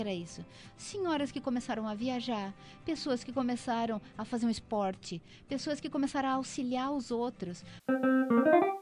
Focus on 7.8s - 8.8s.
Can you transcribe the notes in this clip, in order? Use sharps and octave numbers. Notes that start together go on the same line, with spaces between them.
C4
C4
A#3
C4
D#4
F4
G4